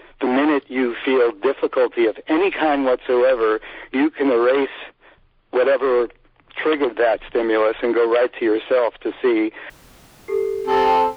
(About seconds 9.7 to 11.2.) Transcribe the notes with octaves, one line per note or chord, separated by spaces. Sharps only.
G4 A4 C7
C4 G4 A4 E6 A6
G5